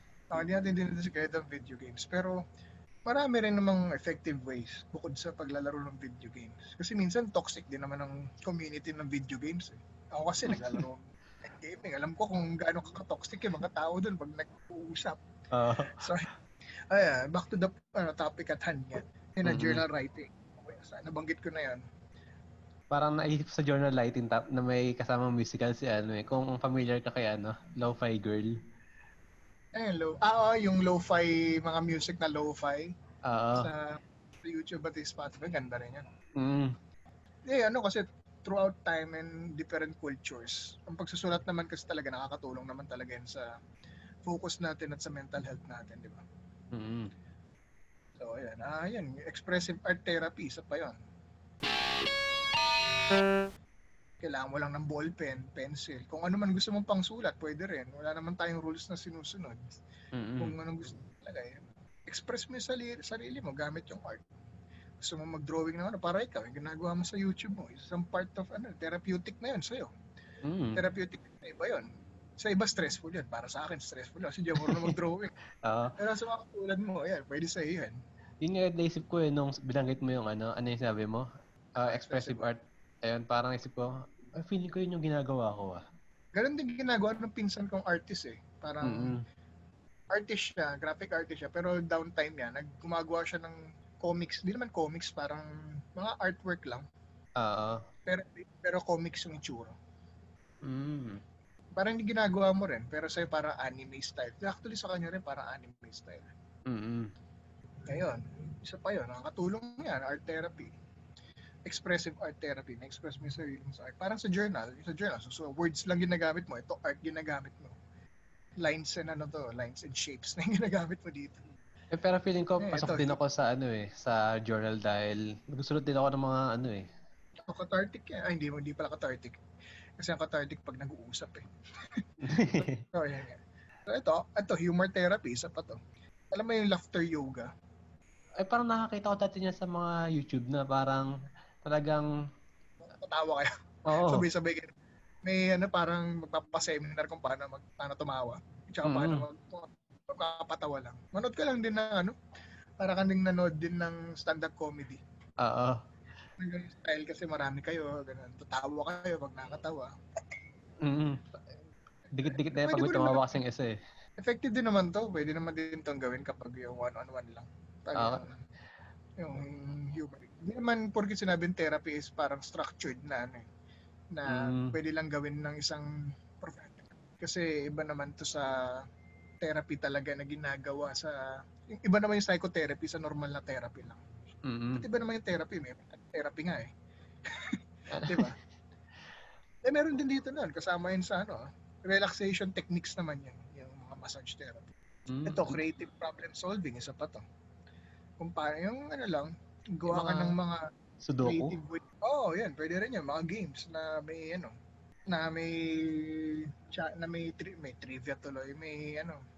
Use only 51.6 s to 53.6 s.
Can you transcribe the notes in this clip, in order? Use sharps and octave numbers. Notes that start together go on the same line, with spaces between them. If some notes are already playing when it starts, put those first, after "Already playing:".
F4 G#4
C#5
E5 A#5
G3